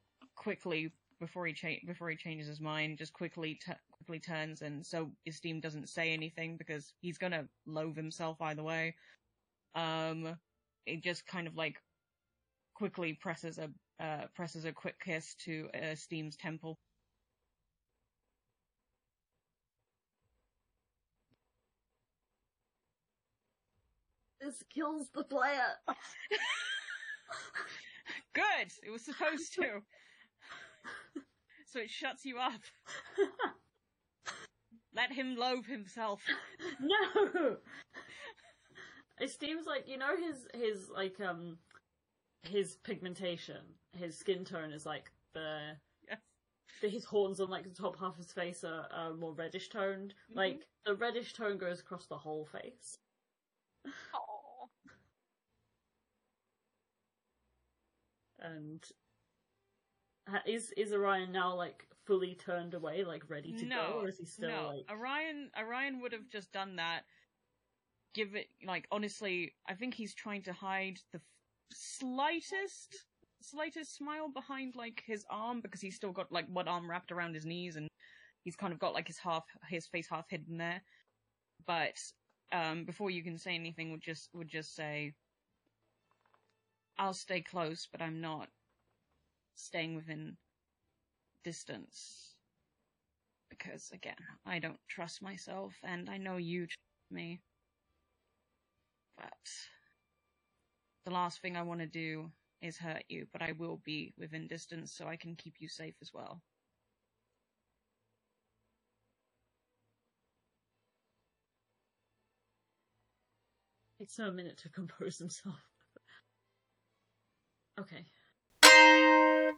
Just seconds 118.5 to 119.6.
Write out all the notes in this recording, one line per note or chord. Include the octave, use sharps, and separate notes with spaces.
D#4 C5 C6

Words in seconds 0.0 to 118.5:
quickly, before he cha- before he changes his mind, just quickly t- quickly turns and so Esteem doesn't say anything because he's gonna loathe himself either way. Um, it just kind of like quickly presses a uh, presses a quick kiss to uh, Esteem's temple. This kills the player. Good. It was supposed to. so it shuts you up. Let him loathe himself. no. It seems like you know his his like um his pigmentation, his skin tone is like the Yes. the, his horns on like the top half of his face are, are more reddish toned. Mm-hmm. Like the reddish tone goes across the whole face. Oh. And is is Orion now like fully turned away, like ready to no, go, or is he still no. like? Orion Orion would have just done that. Give it like honestly, I think he's trying to hide the f- slightest slightest smile behind like his arm because he's still got like one arm wrapped around his knees and he's kind of got like his half his face half hidden there. But um before you can say anything would just would just say I'll stay close, but I'm not staying within distance because again, I don't trust myself, and I know you trust me. But the last thing I want to do is hurt you, but I will be within distance so I can keep you safe as well. It's a minute to compose himself. okay.